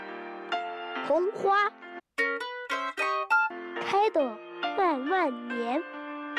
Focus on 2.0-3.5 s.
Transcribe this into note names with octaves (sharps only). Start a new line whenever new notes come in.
C#4 A#4
B4
C#4 C5 E5
G4 D#5 A5 C#6
A5 F6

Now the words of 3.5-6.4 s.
开的万万年，